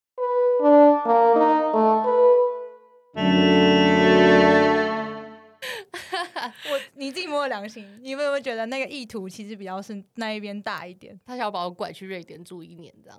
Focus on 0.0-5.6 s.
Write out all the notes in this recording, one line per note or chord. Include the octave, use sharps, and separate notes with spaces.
B4
D4
A#3
D#4
A3
B4
F#2 D3 A3